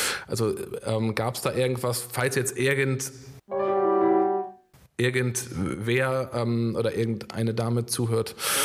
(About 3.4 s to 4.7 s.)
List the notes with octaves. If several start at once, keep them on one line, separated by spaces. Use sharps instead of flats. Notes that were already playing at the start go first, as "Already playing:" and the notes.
G3 C#5
D5
G4
F#4
E4
F#4
E4
F#4